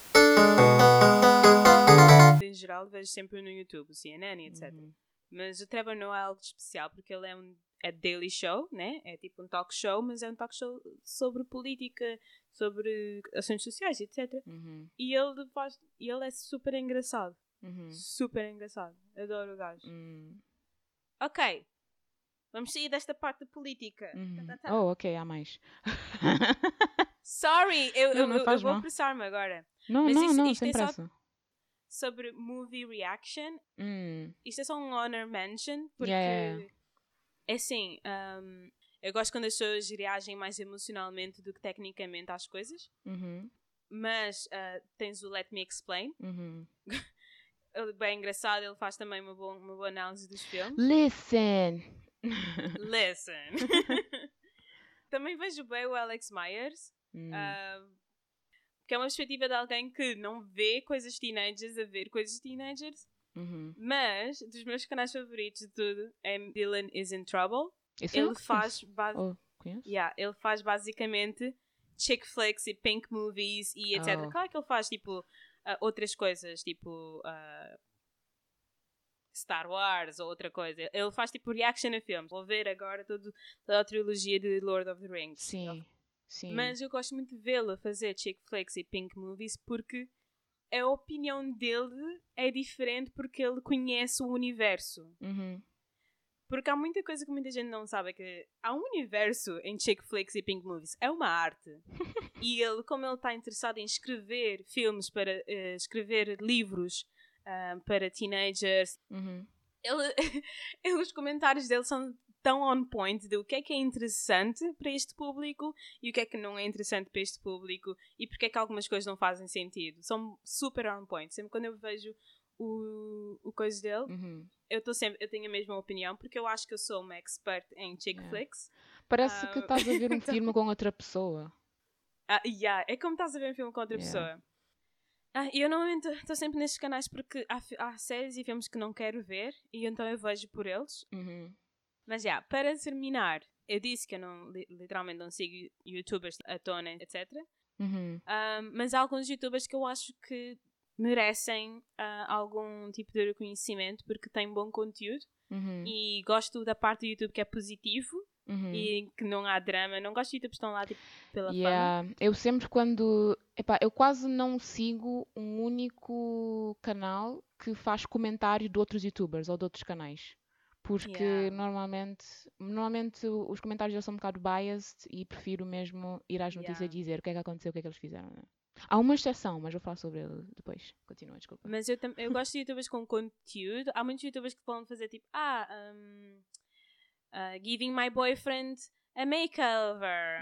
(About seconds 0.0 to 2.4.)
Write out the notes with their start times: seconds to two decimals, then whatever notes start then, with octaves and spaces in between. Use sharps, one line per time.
0.15 D4 A4
0.37 G#3
0.58 B2
0.79 B3
1.01 G#3
1.23 B3
1.44 G#3 G#4
1.65 B3 F4
1.87 D3 G#4
1.98 F4
2.08 D3 E4
2.20 F4